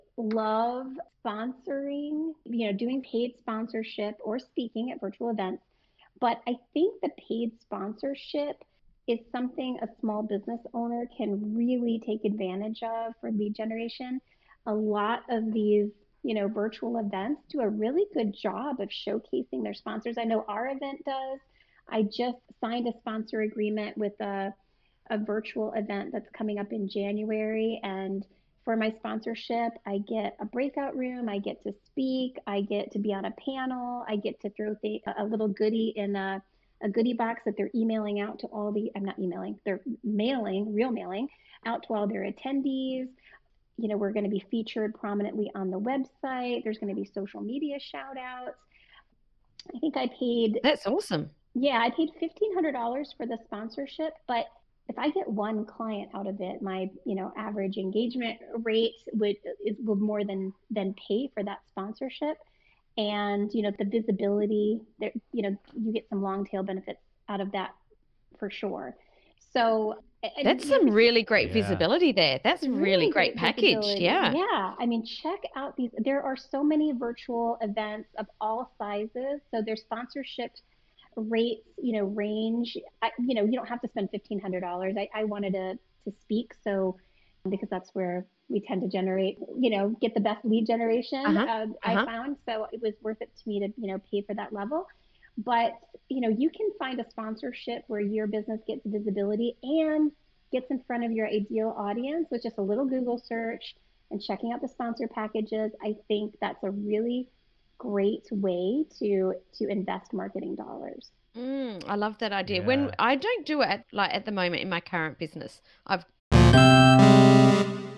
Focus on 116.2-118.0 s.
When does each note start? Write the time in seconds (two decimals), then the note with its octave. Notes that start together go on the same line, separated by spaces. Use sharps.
116.32 D2 A#2 F3
116.53 C3 E6 G6
116.99 G3 G#3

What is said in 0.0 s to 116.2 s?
love sponsoring you know doing paid sponsorship or speaking at virtual events. But i think the paid sponsorship is something a small business owner can really take advantage of for lead generation. A lot of these you know, virtual events do a really good job of showcasing their sponsors. I know our event does. I just signed a sponsor agreement with a, a virtual event that's coming up in January. And for my sponsorship, I get a breakout room, I get to speak, I get to be on a panel, I get to throw th- a little goodie in a, a goodie box that they're emailing out to all the, I'm not emailing, they're mailing, real mailing out to all their attendees you know, we're going to be featured prominently on the website. There's going to be social media shout outs. I think I paid, That's awesome. yeah, I paid $1,500 for the sponsorship, but if I get one client out of it, my, you know, average engagement rate would is will more than than pay for that sponsorship. And, you know, the visibility there, you know, you get some long tail benefits out of that for sure. So and- That's you know, some really great Yeah. visibility there. That's a really, great, package. Yeah. Yeah. I mean, check out these. There are so many virtual events of all sizes. So their sponsorship rates, you know, range. I, you know, you don't have to spend fifteen hundred dollars. I, I wanted to to speak, so because that's where we tend to generate, you know, get the best lead generation. Uh-huh. Uh, I Uh-huh. found so it was worth it to me to you know pay for that level. But you know, you can find a sponsorship where your business gets visibility and gets in front of your ideal audience with just a little Google search and checking out the sponsor packages. I think that's a really great way to to invest marketing dollars. Mm, I love that idea. When I don't do it at, like at the moment in my current business, I've